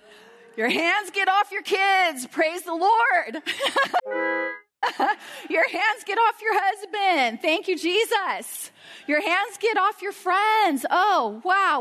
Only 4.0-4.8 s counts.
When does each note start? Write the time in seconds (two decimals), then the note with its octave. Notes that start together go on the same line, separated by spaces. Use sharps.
4.02 C5
4.06 G#3
4.10 B4
4.14 E4
4.18 G#4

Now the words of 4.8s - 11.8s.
your hands get off your husband. Thank you, Jesus. Your hands get off your friends. Oh, wow.